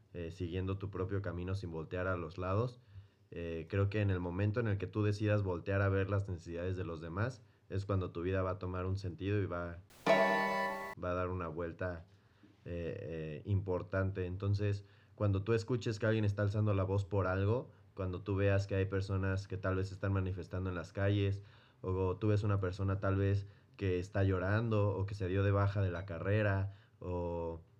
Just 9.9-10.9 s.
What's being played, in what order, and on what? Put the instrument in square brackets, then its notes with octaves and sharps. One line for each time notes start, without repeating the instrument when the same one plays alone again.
[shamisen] D#3 D#4 E5 [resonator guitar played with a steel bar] G3 C#5 [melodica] A5 B5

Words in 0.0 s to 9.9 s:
eh, siguiendo tu propio camino sin voltear a los lados. Eh, creo que en el momento en el que tú decidas voltear a ver las necesidades de los demás, es cuando tu vida va a tomar un sentido y va,